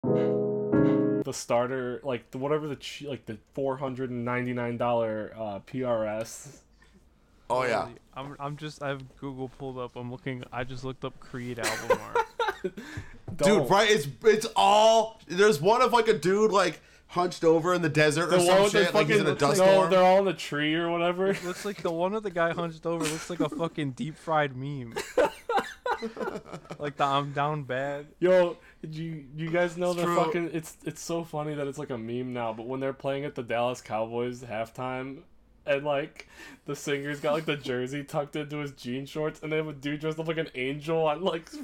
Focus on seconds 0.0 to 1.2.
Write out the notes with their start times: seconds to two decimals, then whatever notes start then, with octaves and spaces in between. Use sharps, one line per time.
0.04 C3 E3 G#3 B3
0.72 C3 D#3 G#3 C#4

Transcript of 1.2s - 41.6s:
the starter, like the, whatever the like the four hundred and ninety nine dollar uh, PRS. Oh yeah. I'm I'm just I have Google pulled up. I'm looking. I just looked up Creed album art. Dude, right? It's it's all. There's one of like a dude like hunched over in the desert or The one some with the shit, like he's in a fucking- dust no, they're all in a tree or whatever. looks like the one of the guy hunched over looks like a fucking deep fried meme. like the I'm down bad. Yo, did you you guys know It's the true. fucking? It's it's so funny that it's like a meme now. But when they're playing at the Dallas Cowboys halftime, and like the singer's got like the jersey tucked into his jean shorts, and they have a dude dressed up like an angel on like